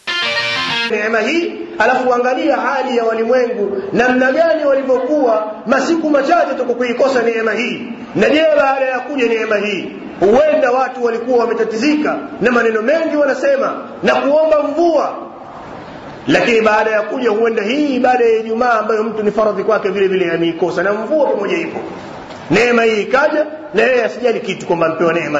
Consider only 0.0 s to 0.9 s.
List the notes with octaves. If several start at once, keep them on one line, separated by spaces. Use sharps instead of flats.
F4
A#3 D5
A#4 D5
C4 F4
A#3